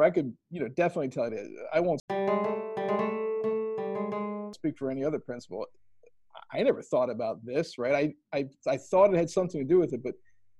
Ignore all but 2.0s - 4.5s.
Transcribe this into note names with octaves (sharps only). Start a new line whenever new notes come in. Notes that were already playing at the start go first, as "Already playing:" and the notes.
G3
G#3
A3
G3
G#3
A3
A3
G3
G#3
G#3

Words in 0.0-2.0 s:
I could you know definitely tell you i won't